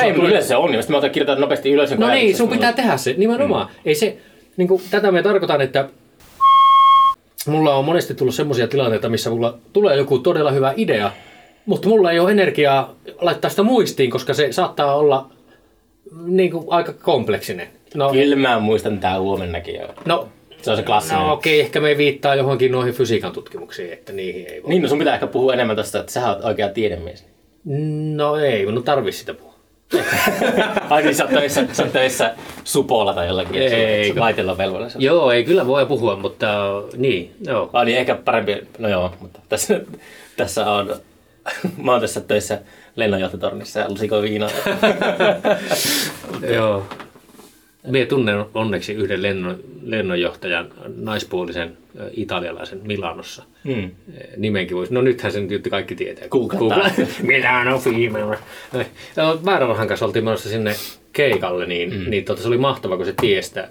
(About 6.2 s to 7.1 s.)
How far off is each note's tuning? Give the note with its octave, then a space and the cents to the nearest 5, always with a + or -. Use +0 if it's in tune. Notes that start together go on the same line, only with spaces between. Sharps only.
C#6 -35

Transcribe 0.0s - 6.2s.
Mä se ei, yleensä se on, niin sitten mä otan kirjoittaa nopeasti ylös. No niin, sun pitää tehdä se, nimenomaan. Mm. Ei se, niin kuin, tätä me tarkoitan, että